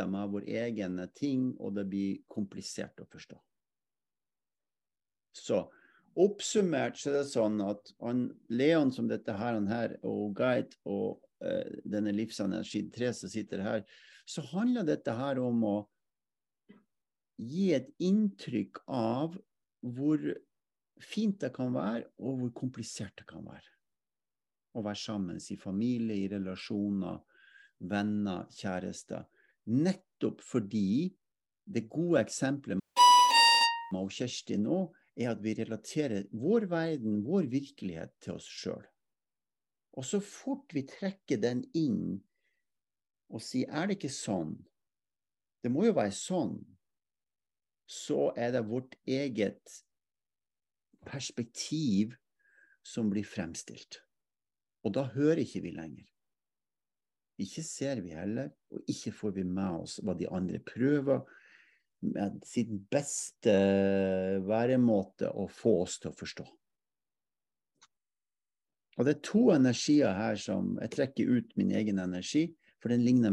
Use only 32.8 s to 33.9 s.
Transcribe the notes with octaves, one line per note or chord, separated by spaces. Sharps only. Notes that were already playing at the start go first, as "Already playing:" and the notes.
B5
A#5